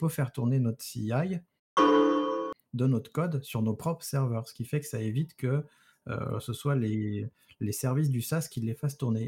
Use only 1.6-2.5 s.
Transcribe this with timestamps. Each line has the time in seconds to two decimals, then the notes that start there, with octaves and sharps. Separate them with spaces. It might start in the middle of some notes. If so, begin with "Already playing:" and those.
1.77 D4 E4 A4 C5 B5 C#6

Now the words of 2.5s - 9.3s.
de notre code sur nos propres serveurs, ce qui fait que ça évite que euh, ce soit les, services du SaaS qui les fassent tourner.